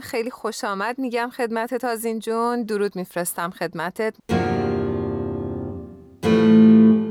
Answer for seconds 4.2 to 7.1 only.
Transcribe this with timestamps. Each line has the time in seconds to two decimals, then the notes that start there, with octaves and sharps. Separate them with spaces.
4.29 E2 G2 C3 F3 A#3 F#4
6.23 A2 E3 F3 G3 A3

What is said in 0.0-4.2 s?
خیلی خوش آمد. میگم خدمتت آزین جون. درود میفرستم خدمتت.